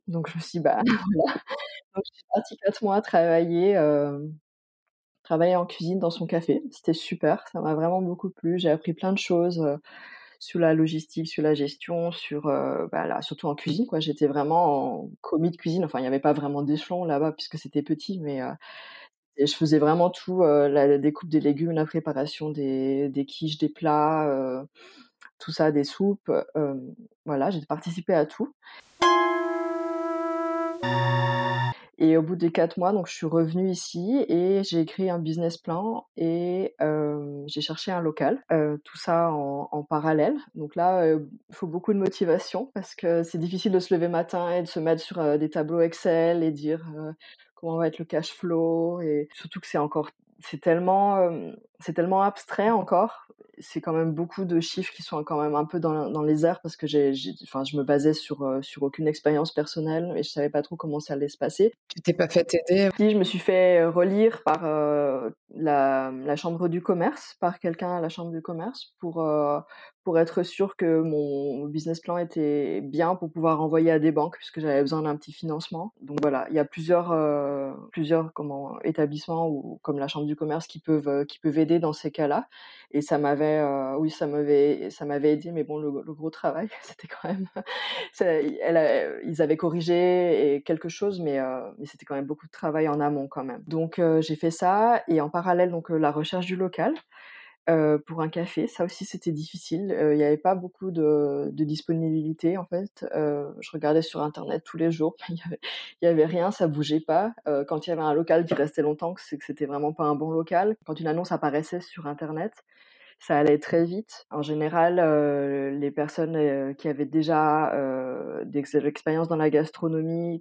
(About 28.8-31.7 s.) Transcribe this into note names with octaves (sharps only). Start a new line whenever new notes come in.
E4 F4 G#5 C6
B2 C#5 A#5 A6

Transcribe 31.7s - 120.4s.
Et au bout des quatre mois, donc je suis revenue ici et j'ai écrit un business plan et euh, j'ai cherché un local. Euh, tout ça en, en, parallèle. Donc là, il faut beaucoup de motivation parce que c'est difficile de se lever matin et de se mettre sur des tableaux Excel et dire comment va être le cash flow et surtout que c'est encore c'est tellement c'est tellement abstrait encore c'est quand même beaucoup de chiffres qui sont quand même un peu dans, dans les airs parce que j'ai, enfin, je me basais sur euh, sur aucune expérience personnelle et je savais pas trop comment ça allait se passer. Tu t'es pas fait aider Si, je me suis fait euh, relire par euh, la, la chambre du commerce, par quelqu'un à la chambre du commerce pour euh, pour être sûr que mon business plan était bien pour pouvoir envoyer à des banques puisque j'avais besoin d'un petit financement. Donc voilà, il y a plusieurs plusieurs comment établissements ou comme la chambre du commerce qui peuvent qui peuvent dans ces cas-là et ça m'avait euh, oui, ça m'avait, ça m'avait aidé, mais bon, le, gros travail, c'était quand même, ils avaient corrigé quelque chose, mais euh, mais c'était quand même beaucoup de travail en amont quand même. Donc euh, j'ai fait ça et en parallèle donc la recherche du local. Pour un café, ça aussi c'était difficile. Il n'y avait pas beaucoup de, de disponibilité en fait. je regardais sur internet tous les jours, il y avait, rien, ça bougeait pas. quand il y avait un local qui restait longtemps, c'est que c'était vraiment pas un bon local. Quand une annonce apparaissait sur internet, ça allait très vite. En général, euh, les personnes euh, qui avaient déjà euh, des expériences dans la gastronomie,